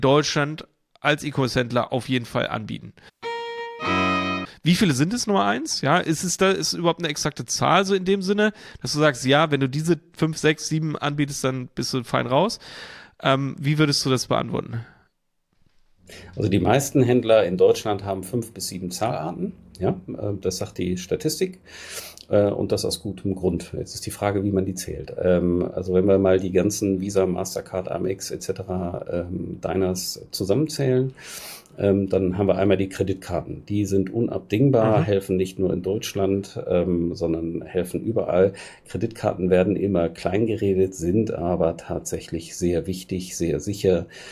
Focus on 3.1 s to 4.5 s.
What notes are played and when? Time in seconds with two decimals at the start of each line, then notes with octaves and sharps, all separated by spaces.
3.22 A#4
3.82 F#2 E4 D#5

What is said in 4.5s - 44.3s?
Wie viele sind es Nummer eins? Ja, ist es da, ist überhaupt eine exakte Zahl so in dem Sinne, dass du sagst, ja, wenn du diese fünf, sechs, sieben anbietest, dann bist du fein raus. Ähm, wie würdest du das beantworten? Also die meisten Händler in Deutschland haben fünf bis sieben Zahlarten. Ja, äh, das sagt die Statistik. Äh, und das aus gutem Grund. Jetzt ist die Frage, wie man die zählt. Ähm, also wenn wir mal die ganzen Visa, Mastercard, Amex etc. Ähm, Diners zusammenzählen, ähm, dann haben wir einmal die Kreditkarten. Die sind unabdingbar, mhm. helfen nicht nur in Deutschland, ähm, sondern helfen überall. Kreditkarten werden immer klein geredet, sind aber tatsächlich sehr wichtig, sehr sicher